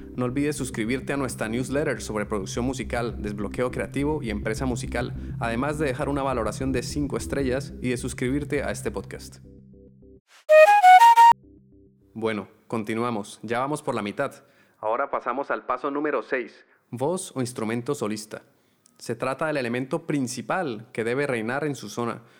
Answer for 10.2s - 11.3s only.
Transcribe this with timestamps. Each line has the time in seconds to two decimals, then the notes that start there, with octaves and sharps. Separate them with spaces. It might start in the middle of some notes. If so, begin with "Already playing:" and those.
10.49 D#5
10.67 G#5
10.82 F#5
11.00 A#5
11.16 A#5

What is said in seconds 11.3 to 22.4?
Bueno, continuamos, ya vamos por la mitad. Ahora pasamos al paso número 6, voz o instrumento solista. Se trata del elemento principal que debe reinar en su zona.